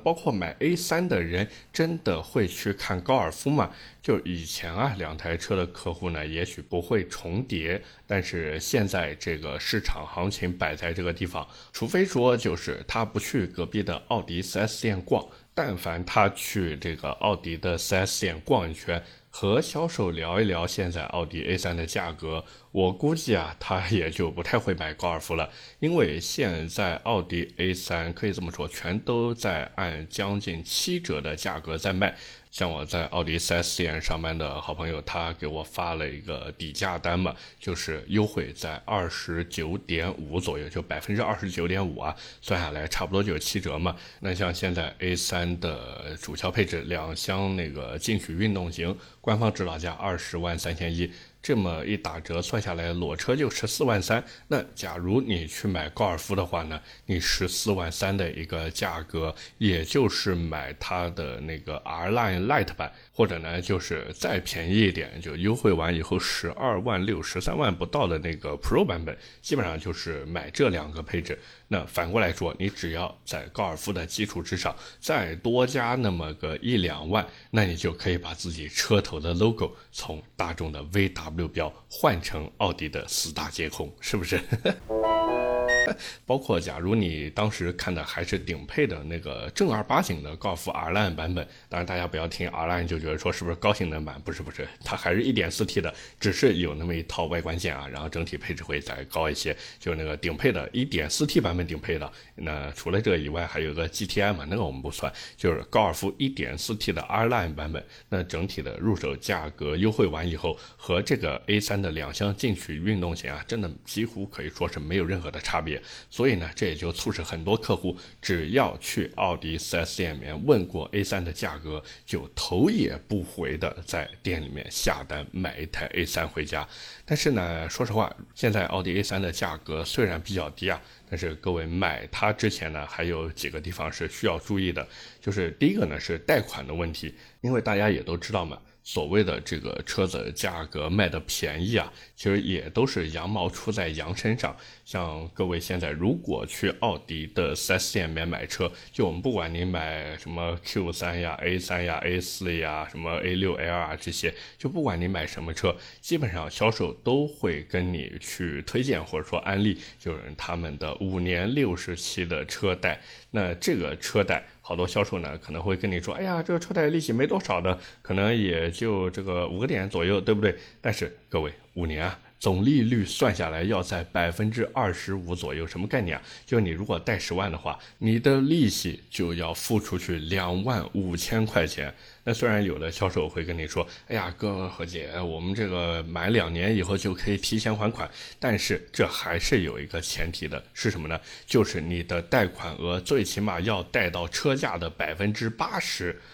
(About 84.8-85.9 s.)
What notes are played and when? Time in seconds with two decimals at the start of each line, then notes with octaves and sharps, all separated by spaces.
84.90 A2
85.03 E4 B5
85.27 B2 G#5
85.68 A#6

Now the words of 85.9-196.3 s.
包括假如你当时看的还是顶配的那个正儿八经的高尔夫 R Line 版本，当然大家不要听 R Line 就觉得说是不是高性能版？不是不是，它还是一点四 T 的，只是有那么一套外观线啊，然后整体配置会再高一些，就那个顶配的一点四 T 版本顶配的那。除了这个以外，还有个 GTI 嘛，那个我们不算，就是高尔夫 1.4T 的 R Line 版本。那整体的入手价格优惠完以后，和这个 A3 的两厢进取运动型啊，真的几乎可以说是没有任何的差别。所以呢，这也就促使很多客户只要去奥迪 4S 店里面问过 A3 的价格，就头也不回的在店里面下单买一台 A3 回家。但是呢，说实话，现在奥迪 A3 的价格虽然比较低啊。但是各位买它之前呢，还有几个地方是需要注意的，就是第一个呢是贷款的问题，因为大家也都知道嘛。所谓的这个车子价格卖的便宜啊，其实也都是羊毛出在羊身上。像各位现在如果去奥迪的 4S 店里面买车，就我们不管你买什么 Q3 呀、A3 呀、A4 呀、什么 A6L 啊这些，就不管你买什么车，基本上销售都会跟你去推荐或者说安利，就是他们的五年六十期的车贷。那这个车贷，好多销售呢可能会跟你说，哎呀，这个车贷利息没多少的，可能也就这个五个点左右，对不对？但是各位，五年啊。总利率算下来要在百分之二十五左右，什么概念啊？就你如果贷十万的话，你的利息就要付出去两万五千块钱。那虽然有的销售会跟你说，哎呀，哥和姐，我们这个满两年以后就可以提前还款，但是这还是有一个前提的，是什么呢？就是你的贷款额最起码要贷到车价的百分之八十。